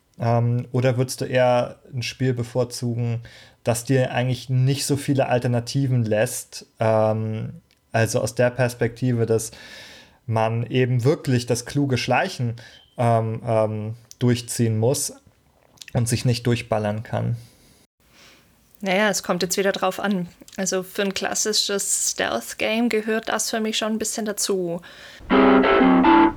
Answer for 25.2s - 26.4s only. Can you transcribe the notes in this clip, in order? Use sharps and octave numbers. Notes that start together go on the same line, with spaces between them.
G3 C4 G4 G#4 C#5 E5
G4 A4 C5 C#5 E5
F#3 C4
E2 A2 D4 E4 A5